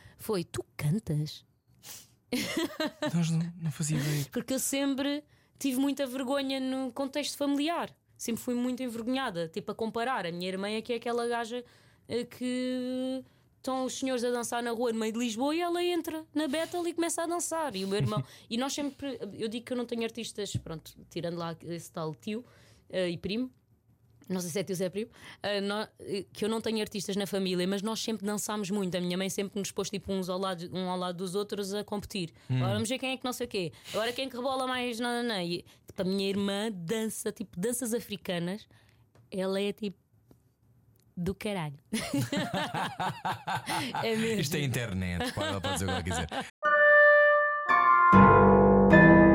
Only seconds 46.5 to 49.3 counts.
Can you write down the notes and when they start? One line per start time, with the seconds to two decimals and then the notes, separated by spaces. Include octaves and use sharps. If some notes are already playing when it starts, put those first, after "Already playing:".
46.65 D5 F#6
47.69 F4 C#6 D6 A6
48.12 G1 C2 B4
48.90 E2 D#5 B5 A6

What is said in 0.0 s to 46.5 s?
foi: Tu cantas? Nós não, não fazia ideia. Porque eu sempre tive muita vergonha no contexto familiar. Sempre fui muito envergonhada. Tipo, a comparar. A minha irmã é que é aquela gaja eh, que estão os senhores a dançar na rua no meio de Lisboa e ela entra na Battle e começa a dançar. E o meu irmão. e nós sempre. Eu digo que eu não tenho artistas, pronto, tirando lá esse tal tio eh, e primo. Não sei se é tio Zé Primo, eh, nó- eh, que eu não tenho artistas na família, mas nós sempre dançámos muito. A minha mãe sempre nos pôs tipo uns ao lado, um ao lado dos outros a competir. Agora vamos ver quem é que não sei o quê. Agora quem é que rebola mais. Não, não, não. E, tipo, a minha irmã dança, tipo, danças africanas. Ela é tipo. Do caralho. é mesmo. Isto é internet, pá, ela pode dizer o que ela quiser.